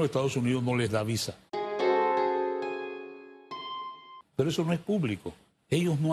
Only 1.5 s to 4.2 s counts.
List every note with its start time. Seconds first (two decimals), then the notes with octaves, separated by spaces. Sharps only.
1.53 G#3 G#4
1.79 C#4 F#4 A4 C5
2.17 G#4
2.62 G#5
3.51 C6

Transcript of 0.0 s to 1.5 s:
de Estados Unidos no les da visa.